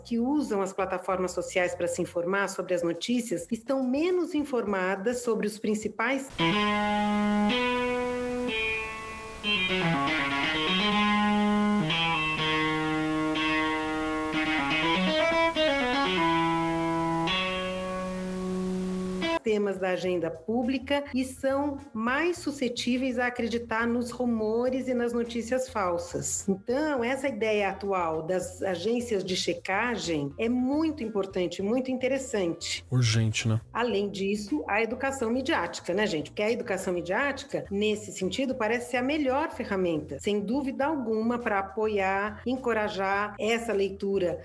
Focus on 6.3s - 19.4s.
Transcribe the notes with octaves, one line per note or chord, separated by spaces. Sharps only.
E3
G#3
B3
A3
G#3
F#3
F#3
E3
C#3
D#3
C#3
C#3
D#3
D#3
F#3
G#3
G#3
D#3
E3
D#3
D#3
D#3
D#3
D#3
C#3
D#3
E3
F#3
D#4
E4
E4
D#4
C#4
B3
C#4
F#3
E3
F#3
E4